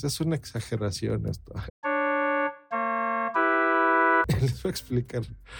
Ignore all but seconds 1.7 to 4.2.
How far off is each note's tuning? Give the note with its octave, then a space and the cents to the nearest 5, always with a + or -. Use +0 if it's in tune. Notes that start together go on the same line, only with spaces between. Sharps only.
D4 +0 C#5 +0
A#3 -35 C#5 -40
E4 +0 G4 +0 B4 +0